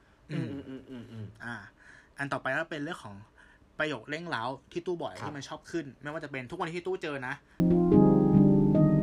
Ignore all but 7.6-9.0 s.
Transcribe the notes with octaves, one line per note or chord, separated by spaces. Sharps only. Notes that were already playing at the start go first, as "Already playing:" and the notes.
Already playing: F3 C4 D#4
F4
D3 G3 C4 D#4 G#4
D3 G3 D4
D#3 B3 D#4 D#5